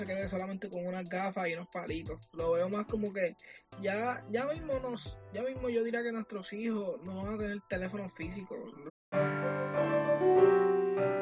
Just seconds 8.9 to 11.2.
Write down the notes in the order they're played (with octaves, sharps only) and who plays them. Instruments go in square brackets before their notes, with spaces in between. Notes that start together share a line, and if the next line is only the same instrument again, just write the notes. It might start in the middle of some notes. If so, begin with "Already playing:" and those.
[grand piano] G2 D3 G3 [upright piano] D5
[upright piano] C5
[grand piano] D3 A3 E4 A4 C5 [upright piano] D5
[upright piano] D5
D5
F#4
[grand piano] C3 F#3 C4 F#4 [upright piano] G4
[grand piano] C3 G3 D4